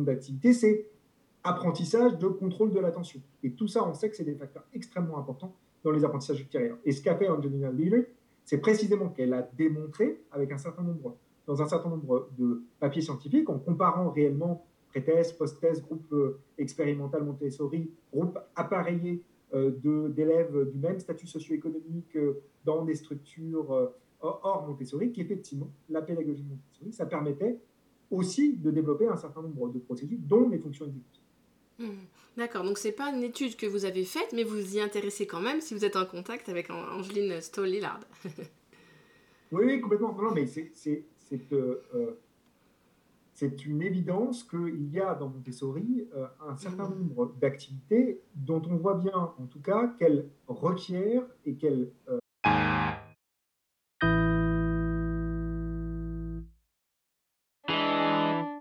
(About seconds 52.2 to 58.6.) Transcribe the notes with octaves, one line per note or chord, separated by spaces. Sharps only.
D#2 G#2 G#5 D#7
A1 E3 E4 D#6 G6 A#6
E3 D4 G#4 D#5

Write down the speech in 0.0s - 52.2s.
d'activités, c'est apprentissage de contrôle de l'attention. Et tout ça, on sait que c'est des facteurs extrêmement importants dans les apprentissages ultérieurs. Et ce qu'a fait Angelina Lilley, c'est précisément qu'elle a démontré avec un certain nombre, dans un certain nombre de papiers scientifiques, en comparant réellement pré-thèse, post-thèse, groupe euh, expérimental Montessori, groupe appareillé euh, d'élèves du même statut socio-économique euh, dans des structures hors Montessori, qu'effectivement, la pédagogie Montessori, ça permettait aussi de développer un certain nombre de procédures, dont les fonctions exécutives. Mmh. D'accord, donc c'est pas une étude que vous avez faite, mais vous y intéressez quand même si vous êtes en contact avec Angeline Stoll-Lillard. oui, oui, complètement. Non, mais c'est euh, euh, une évidence qu'il y a dans Montessori euh, un certain mmh. nombre d'activités dont on voit bien, en tout cas, qu'elles requièrent et qu'elles